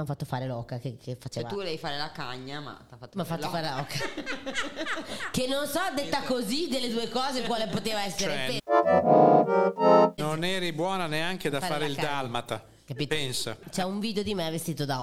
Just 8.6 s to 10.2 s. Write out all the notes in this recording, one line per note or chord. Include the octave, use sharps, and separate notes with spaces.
E4 F4 A4 D5 F5
F2 F3 F#3 B3 D5 E5
D3 D#3 F3 G#3 A#3 B3
F#3 G3 G4 A#4
F3 G#3 C4 A4 A#5